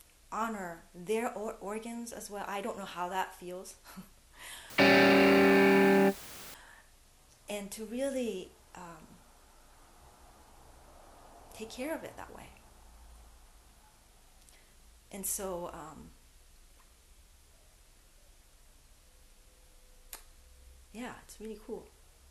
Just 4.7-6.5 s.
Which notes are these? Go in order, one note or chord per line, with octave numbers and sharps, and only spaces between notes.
G3 C#4